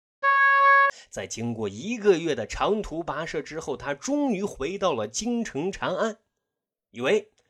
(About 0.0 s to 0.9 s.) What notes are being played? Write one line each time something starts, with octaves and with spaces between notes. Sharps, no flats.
C#5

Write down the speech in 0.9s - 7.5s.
在经过一个月的长途跋涉之后，他终于回到了京城长安，以为